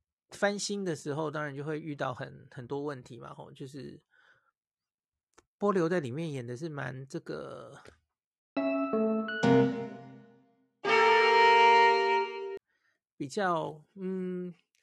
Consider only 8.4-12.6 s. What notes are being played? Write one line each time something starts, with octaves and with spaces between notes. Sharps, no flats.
C#4 E5 E6
A3
F#6
G2 C3 G#3 A#3
A#3 G4 A4 A#4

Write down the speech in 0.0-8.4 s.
翻新的时候，当然就会遇到很很多问题嘛，吼，就是。波流在里面演的是蛮这个